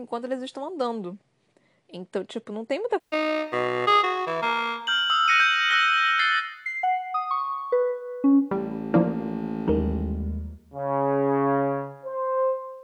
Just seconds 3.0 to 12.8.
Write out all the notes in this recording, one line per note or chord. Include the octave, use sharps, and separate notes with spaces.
D#4
B2
G#4
F#4
E3
A#3
F6 G6 F#7
D#6 E6
F#6 A#6 C#7 D#7
G6
E6 F#6 A#6 G7
A6 C7 G7
C7
F#5
D#6
C#6
B4
C#4
A1 G3
F3 A#3 D4 E4 D5
D#2 G3 G#3 D#4 A#4
C#3
C5